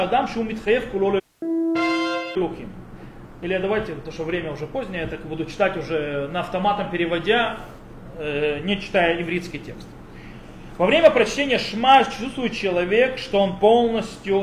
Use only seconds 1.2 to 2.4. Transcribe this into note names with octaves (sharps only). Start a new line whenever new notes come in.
E4
C5 F5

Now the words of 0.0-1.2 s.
адам шу митхаев кулоле